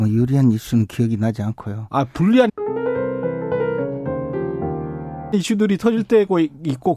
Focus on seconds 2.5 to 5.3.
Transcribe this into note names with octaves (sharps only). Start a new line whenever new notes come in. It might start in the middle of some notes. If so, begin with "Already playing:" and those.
G#4
C3 A4
A#4
B4
C2 C5
E3 B4
A4
C2 B4
A#4
C#3 C#5
D#2 C5
F3 G4
D#2